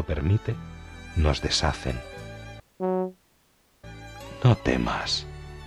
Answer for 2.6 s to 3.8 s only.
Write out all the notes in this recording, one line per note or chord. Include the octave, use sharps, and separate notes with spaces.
F#3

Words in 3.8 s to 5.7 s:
No temas.